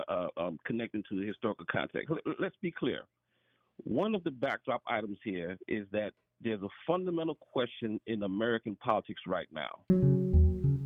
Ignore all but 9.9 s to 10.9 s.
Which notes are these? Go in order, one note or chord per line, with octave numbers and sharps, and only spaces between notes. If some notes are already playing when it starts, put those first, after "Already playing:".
Already playing: F#3
C#3
D#2
C#3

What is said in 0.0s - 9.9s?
uh, um, connecting to the historical context. Let's be clear. One of the backdrop items here is that there's a fundamental question in American politics right now,